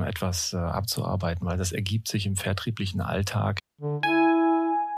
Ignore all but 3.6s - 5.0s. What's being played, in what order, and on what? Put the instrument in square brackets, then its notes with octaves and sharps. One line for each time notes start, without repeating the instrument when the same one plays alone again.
[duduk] D3
[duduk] E4 [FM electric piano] G#5